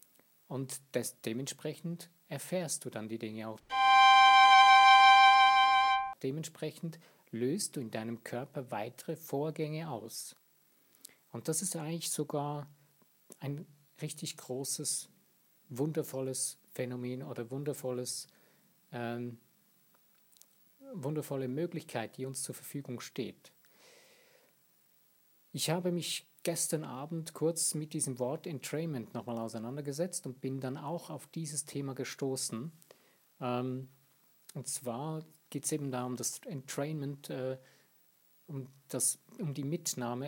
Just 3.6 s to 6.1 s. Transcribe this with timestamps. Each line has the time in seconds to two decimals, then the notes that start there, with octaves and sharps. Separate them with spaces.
3.76 G5 C6